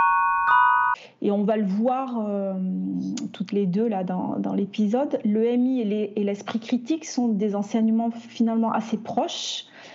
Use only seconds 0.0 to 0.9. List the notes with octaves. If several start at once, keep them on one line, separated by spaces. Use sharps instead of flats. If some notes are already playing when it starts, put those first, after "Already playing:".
Already playing: A#5 C#6 F#6 D#7
B5 D#6 F#6